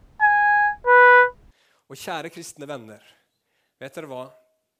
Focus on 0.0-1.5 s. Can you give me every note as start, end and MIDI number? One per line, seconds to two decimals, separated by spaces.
0.22 0.70 80
0.87 1.25 71